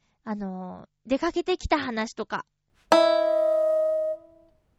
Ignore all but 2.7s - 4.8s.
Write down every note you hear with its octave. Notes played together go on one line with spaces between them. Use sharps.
E4 D#5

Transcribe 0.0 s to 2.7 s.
あのー、出かけてきた話とか、